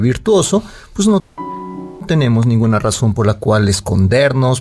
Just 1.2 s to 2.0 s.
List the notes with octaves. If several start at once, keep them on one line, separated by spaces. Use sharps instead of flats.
D#3 F#3 C#4 B5
D#3 F#3 C#4